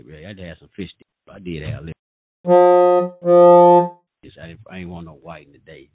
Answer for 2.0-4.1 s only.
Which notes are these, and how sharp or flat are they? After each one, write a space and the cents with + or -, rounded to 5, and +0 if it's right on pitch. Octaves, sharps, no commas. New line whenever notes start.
F3 +35
F3 +5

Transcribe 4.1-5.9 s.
fish. I didn't. I ain't want no white in the day.